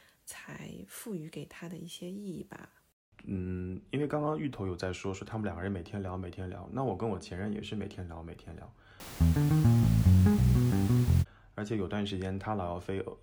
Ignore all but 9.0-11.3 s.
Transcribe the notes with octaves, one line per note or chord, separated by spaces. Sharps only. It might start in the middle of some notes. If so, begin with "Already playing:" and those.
E2
D3
D#3
A#2
A1
F#2
G#3
B1
B2
G2
B2
F1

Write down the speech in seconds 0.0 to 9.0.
才赋予给他的一些意义吧。嗯，因为刚刚芋头有在说，说他们两个人每天聊，每天聊。那我跟我前任也是每天聊，每天聊。